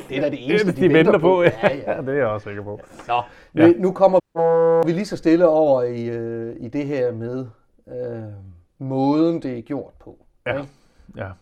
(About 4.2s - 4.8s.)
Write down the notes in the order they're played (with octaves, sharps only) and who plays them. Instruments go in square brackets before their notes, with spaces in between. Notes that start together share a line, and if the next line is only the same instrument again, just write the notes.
[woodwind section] E3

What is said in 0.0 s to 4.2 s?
det er da det eneste, de, de venter på. på. Ja, ja. det er jeg også sikker på. Nå, ja. nu kommer